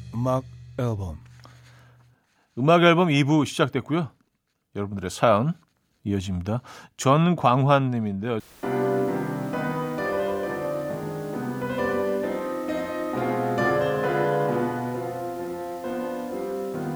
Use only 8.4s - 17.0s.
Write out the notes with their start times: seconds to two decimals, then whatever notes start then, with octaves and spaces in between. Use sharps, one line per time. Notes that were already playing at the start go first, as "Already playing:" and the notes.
8.63 C3 G3 B3 D4 F4
9.08 C3 D#3 G3 D4
9.53 D#3 B3 D#4 B4
9.98 G3 D4 F4 D5
10.05 C5
10.12 B4
10.19 C5
10.43 D3 F3 C4 D#4 D5
10.88 D#3 G#3 D4
11.33 C3 G3 B3
11.62 B4
11.70 C5
11.78 G3 B3 D4 D5
12.23 F3 C4 D#4
12.68 F3 C4 D#4 D#5
13.13 B2 G#3 C4 F4
13.58 D3 G#3 C4 F4 D5
13.81 C5
14.03 D3 G#3 D4 F4 B4
14.48 B2 B3 F4
14.94 F3 C4 F4
15.38 F3 C4 F4
15.84 F3 B3 D4 F4 C5
16.29 G3 C4 F4
16.74 D#3 B3 F4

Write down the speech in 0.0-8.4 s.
음악 앨범 음악 앨범 2부 시작됐고요. 여러분들의 사연 이어집니다. 전광환 님인데요.